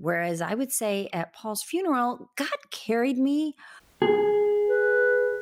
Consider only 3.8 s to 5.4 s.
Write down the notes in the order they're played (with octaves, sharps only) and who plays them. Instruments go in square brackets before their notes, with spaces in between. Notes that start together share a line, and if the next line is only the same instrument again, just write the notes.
[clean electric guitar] G#4
[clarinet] B4